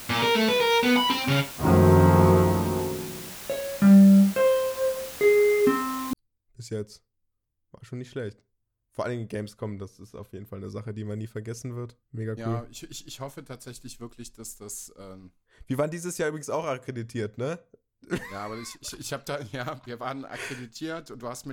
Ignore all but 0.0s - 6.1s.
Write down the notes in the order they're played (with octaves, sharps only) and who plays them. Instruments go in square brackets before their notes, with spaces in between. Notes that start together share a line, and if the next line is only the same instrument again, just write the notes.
[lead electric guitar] A#2
A#4
A3
B4
A#4
B3
B5
C4
C#3
[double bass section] A#1 F#2 D#3 F3 F#3 A3
[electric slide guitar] C#5
G3
C5
G#4
C4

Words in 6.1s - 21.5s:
Bis jetzt. War schon nicht schlecht. Vor allen Dingen Gamescom, das ist auf jeden Fall eine Sache, die man nie vergessen wird. Mega cool. Ja, ich, ich, ich hoffe tatsächlich wirklich, dass das. Ähm, Wir waren dieses Jahr übrigens auch akkreditiert, ne? ja, aber ich, ich, ich habe da, ja, wir waren akkreditiert und du hast mir